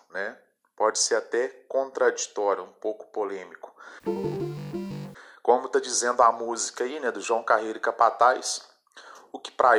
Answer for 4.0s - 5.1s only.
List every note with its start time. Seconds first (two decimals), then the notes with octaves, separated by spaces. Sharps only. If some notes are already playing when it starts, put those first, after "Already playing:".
4.06 G3 F4 A4
4.15 G4 A#4
4.23 D3 F4 A4
4.32 G4
4.40 D3 F4
4.57 G3
4.73 G3 F4
4.90 D3